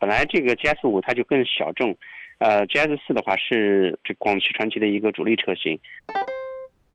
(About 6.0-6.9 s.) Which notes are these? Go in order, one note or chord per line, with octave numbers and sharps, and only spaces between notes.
A4
G4
B4
C5